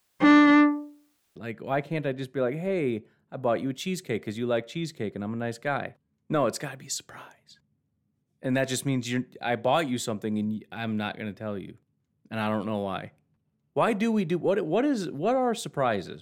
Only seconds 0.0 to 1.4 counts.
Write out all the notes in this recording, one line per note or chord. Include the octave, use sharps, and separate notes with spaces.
D4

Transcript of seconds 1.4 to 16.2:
Like, why can't I just be like, hey, I bought you a cheesecake because you like cheesecake and I'm a nice guy? No, it's got to be a surprise, and that just means you I bought you something and I'm not going to tell you, and I don't know why. Why do we do what? What is what are surprises?